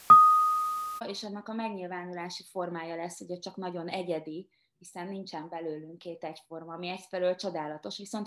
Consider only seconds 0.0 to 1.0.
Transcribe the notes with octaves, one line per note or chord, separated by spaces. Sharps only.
D#6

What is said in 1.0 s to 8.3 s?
és annak a megnyilvánulási formája lesz, ugye csak nagyon egyedi, hiszen nincsen belőlünk két egyforma, ami egyfelől csodálatos, viszont